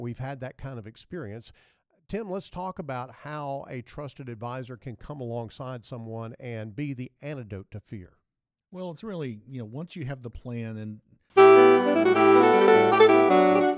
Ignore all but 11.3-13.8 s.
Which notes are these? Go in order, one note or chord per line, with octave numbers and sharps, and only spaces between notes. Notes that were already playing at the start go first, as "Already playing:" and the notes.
A2 E4 G4
B3
G3
D4
A2 E4
F#4
A2 E4 G4
B3
F#4 A4
G3
G4
F#4 A4
A2
A2 G4
A4
B3 E4 G4
F#3 D4 F#4
A2 G4
F#4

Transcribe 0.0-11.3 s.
We've had that kind of experience. Tim, let's talk about how a trusted advisor can come alongside someone and be the antidote to fear. Well, it's really, you know, once you have the plan and,